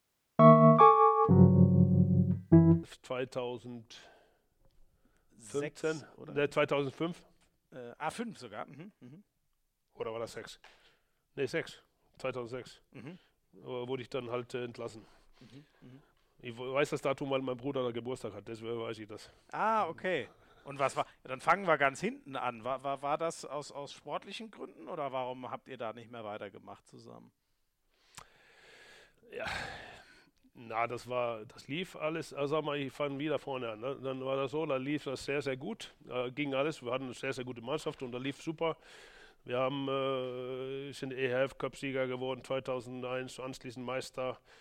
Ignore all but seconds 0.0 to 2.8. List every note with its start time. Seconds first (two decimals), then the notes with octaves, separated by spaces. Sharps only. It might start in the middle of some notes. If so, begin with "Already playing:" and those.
0.39 D#3 A#3 E5 C#6
0.79 A4 G#5 C#6 D6
1.29 G2 C#3 F3 F#3
2.52 F#2 E3 E4